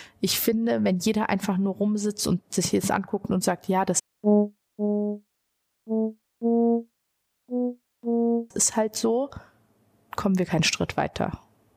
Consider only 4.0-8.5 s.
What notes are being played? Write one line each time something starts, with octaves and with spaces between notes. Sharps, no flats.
G#3
G#3
A3
A#3
B3
A#3